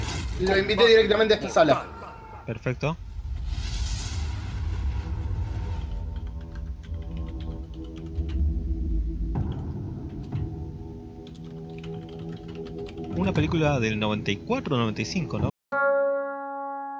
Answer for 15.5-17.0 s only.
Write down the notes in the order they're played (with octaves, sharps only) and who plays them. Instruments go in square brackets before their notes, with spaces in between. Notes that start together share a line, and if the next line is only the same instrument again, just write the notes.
[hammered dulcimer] C#4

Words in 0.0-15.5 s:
Lo invité directamente a esta sala. Perfecto. Película del 94 o 95, ¿no?